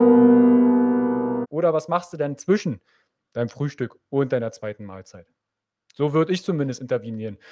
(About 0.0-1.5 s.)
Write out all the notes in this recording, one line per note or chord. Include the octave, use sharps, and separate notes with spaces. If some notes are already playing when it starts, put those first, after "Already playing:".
Already playing: C2 B2 A#3 B3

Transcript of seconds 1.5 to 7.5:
Oder was machst du denn zwischen deinem Frühstück und deiner zweiten Mahlzeit? So würde ich zumindest intervenieren.